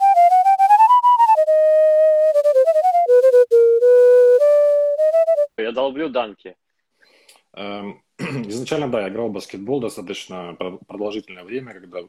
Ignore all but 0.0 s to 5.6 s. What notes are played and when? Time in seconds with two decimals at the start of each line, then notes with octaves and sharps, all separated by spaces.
0.01 G5
0.15 F5
0.30 F#5
0.44 G5
0.58 G5
0.69 G#5
0.78 A5
0.89 B5
1.03 B5
1.18 A#5
1.27 A5
1.36 D#5
1.47 D#5
2.34 D5
2.44 D5
2.54 C5
2.66 E5
2.74 D#5
2.83 F#5
2.93 F5
3.07 B4
3.22 C5
3.32 B4
3.51 A#4
3.81 B4
4.40 D5
4.97 D#5
5.12 E5
5.27 E5
5.36 D5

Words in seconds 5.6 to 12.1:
я долблю данки? Эм, изначально, да, я играл в баскетбол достаточно продолжительное время, когда